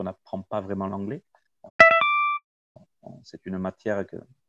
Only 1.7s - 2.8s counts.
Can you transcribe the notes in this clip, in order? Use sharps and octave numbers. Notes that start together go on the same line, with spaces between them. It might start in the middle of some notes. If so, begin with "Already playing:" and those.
E5
E5
D6